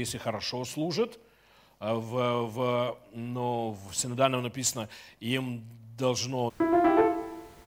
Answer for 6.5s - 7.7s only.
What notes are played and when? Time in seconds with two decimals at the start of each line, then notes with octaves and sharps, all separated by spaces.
6.60 E4
6.72 F4
6.84 E4 G4
6.96 F4 A4